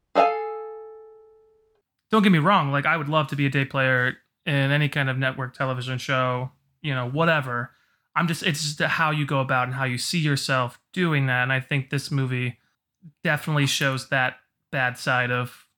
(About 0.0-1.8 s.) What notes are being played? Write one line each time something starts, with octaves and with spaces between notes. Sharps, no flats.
G#4 A4 D#5 F5 G#5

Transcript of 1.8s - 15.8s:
don't get me wrong, like I would love to be a day player in any kind of network television show, you know, whatever. I'm just it's just how you go about and how you see yourself doing that. And I think this movie definitely shows that bad side of